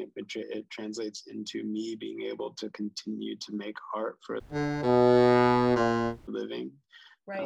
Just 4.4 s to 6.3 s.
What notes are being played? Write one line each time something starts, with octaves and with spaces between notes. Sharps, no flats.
D3
B2
A#2